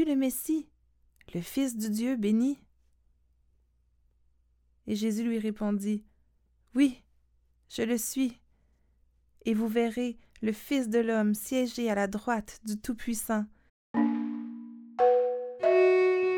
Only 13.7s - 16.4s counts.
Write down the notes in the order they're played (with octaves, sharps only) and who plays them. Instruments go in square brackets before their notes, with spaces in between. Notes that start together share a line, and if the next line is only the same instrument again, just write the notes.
[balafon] A#3 D4
B4 F#5
[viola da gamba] F#4 [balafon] D#5 E5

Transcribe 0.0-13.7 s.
le Messie, le Fils du Dieu béni Et Jésus lui répondit oui, je le suis. Et vous verrez le Fils de l'homme siéger à la droite du Tout-Puissant